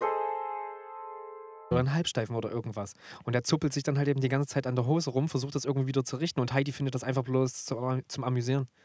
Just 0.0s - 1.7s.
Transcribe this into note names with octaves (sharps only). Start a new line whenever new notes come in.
G#4 A4 C5 D#5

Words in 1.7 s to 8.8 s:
oder einen Halbsteifen oder irgendwas. Und der zuppelt sich dann halt eben die ganze Zeit an der Hose rum, versucht das irgendwie wieder zu richten und Heidi findet das einfach bloß zu, zum Amüsieren.